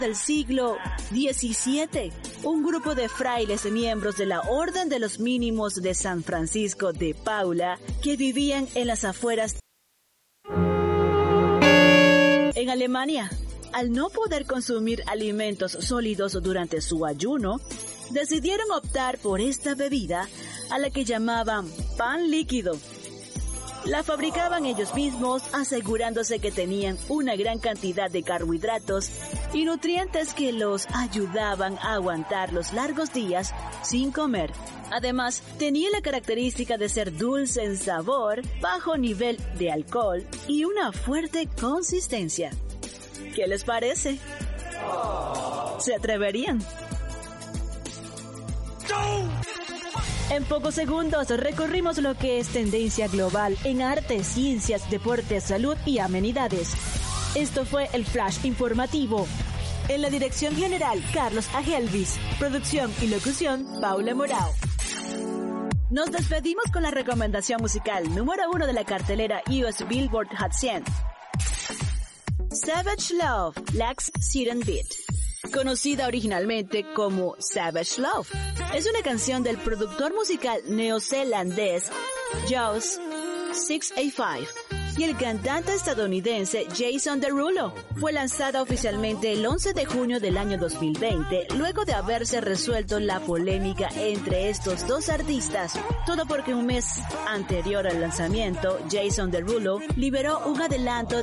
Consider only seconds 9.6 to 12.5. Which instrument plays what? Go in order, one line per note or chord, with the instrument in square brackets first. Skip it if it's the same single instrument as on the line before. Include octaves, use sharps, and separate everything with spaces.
[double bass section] F2 D#3 F3 [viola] G#4
[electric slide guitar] D4 [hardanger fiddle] C#5